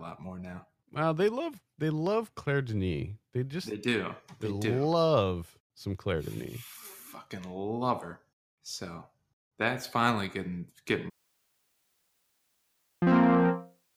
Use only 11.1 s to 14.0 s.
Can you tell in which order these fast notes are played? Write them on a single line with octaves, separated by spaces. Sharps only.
F3 C4 A#3